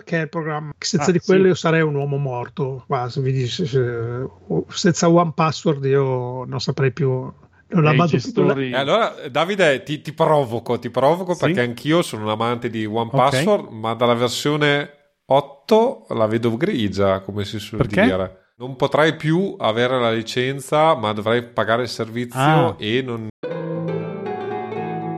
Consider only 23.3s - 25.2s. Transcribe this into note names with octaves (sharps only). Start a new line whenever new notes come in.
B4
E3 A#4 C5
A2
G4 A4
G3
A2 F#4 G#4
G4
A2 F#4 G#4
A4
E3 F#4 G#4
E3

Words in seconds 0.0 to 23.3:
che è il programma senza ah, di quello sì. io sarei un uomo morto qua, se dici, se, senza one password io non saprei più non la più allora Davide ti, ti, provoco ti provoco sì? perché anch'io sono un amante di one password okay. ma dalla versione 8 la vedo grigia come si suol perché? dire non potrai più avere la licenza, ma dovrai pagare il servizio ah, e non